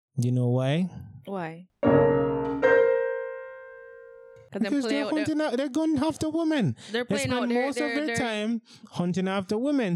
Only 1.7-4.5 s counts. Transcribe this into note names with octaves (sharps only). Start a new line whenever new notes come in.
B1 C#3 A#3 C#5
A#4 C5 G6